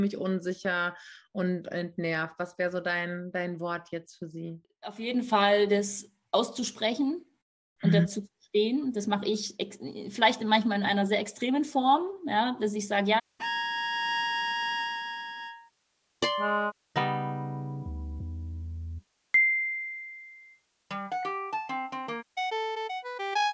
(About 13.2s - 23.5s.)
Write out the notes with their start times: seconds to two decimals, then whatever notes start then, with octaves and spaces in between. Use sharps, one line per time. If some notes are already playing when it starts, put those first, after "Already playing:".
13.40 A#5 G#6
16.22 D5 C6
16.41 G#3
16.96 C#3 G3 B3 D#4
17.86 D2
18.20 E2
19.34 C7
20.91 G3
21.12 F#5
21.25 G4
21.53 A5
21.69 C4
21.92 C4
22.08 A#3
22.37 F#5
22.51 A4
22.76 A4
22.89 F#5
23.05 B4
23.19 G4
23.35 G#5